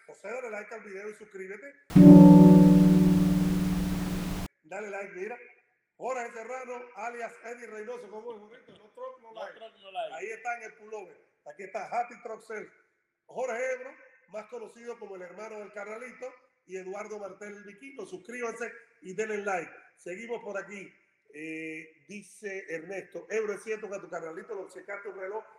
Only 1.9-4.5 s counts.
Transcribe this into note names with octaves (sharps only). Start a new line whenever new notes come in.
E3 F#3 D4